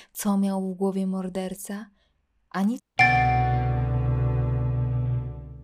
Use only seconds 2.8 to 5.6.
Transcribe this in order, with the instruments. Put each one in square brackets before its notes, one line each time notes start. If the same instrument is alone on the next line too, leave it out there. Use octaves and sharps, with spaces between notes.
[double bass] C2 D3 [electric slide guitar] B2 [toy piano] F#5 [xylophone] A6 D7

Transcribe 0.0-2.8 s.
co miał w głowie morderca, ani